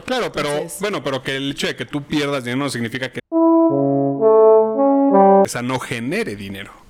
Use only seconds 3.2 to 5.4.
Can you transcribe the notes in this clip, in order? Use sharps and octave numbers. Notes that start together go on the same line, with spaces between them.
E4
C#3
A3
C#4
G3